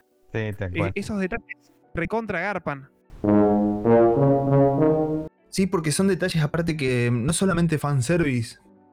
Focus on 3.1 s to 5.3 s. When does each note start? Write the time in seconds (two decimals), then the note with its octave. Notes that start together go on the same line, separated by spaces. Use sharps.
3.24 G#2
3.85 A#2
4.16 C#3
4.47 C#3
4.78 D#3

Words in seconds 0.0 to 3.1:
sí, tal Eh, cual. esos detalles recontra garpan.